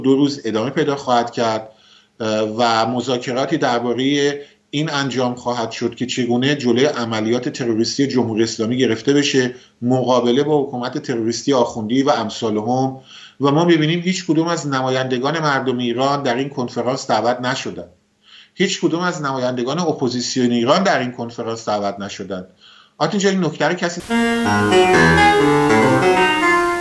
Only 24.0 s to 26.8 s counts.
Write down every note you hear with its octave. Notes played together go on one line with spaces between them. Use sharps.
A#3
G#2
F#3
E2
G#4
D3
A2
C3
F#3
D#4
F4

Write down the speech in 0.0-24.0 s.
دو روز ادامه پیدا خواهد کرد و مذاکراتی درباره این انجام خواهد شد که چگونه جلوی عملیات تروریستی جمهوری اسلامی گرفته بشه مقابله با حکومت تروریستی آخوندی و امثالهم و ما می‌بینیم هیچ کدوم از نمایندگان مردم ایران در این کنفرانس دعوت نشدند هیچ کدوم از نمایندگان اپوزیسیون ایران در این کنفرانس دعوت نشدند. آتینجا این نکته کسی